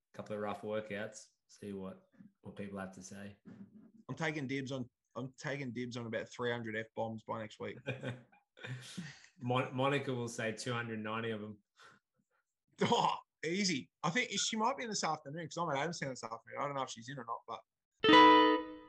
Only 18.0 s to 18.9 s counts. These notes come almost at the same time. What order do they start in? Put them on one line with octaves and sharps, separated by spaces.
A4 D#4 B4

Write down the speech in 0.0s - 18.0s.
couple of rough workouts. See what what people have to say. I'm taking dibs on. I'm taking dibs on about 300 f bombs by next week. Mon- Monica will say 290 of them. Oh, easy. I think she might be in this afternoon because I'm at Adamstown this afternoon. I don't know if she's in or not, but